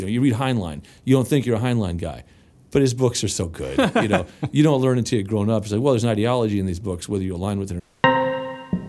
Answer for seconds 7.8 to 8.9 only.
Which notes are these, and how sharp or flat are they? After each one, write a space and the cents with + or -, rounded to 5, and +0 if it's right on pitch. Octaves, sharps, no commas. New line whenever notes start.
C4 +0 C5 +0 A#5 +0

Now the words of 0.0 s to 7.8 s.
You know, you read Heinlein, you don't think you're a Heinlein guy, but his books are so good. You know, you don't learn until you've grown up. It's like, well, there's an ideology in these books, whether you align with it or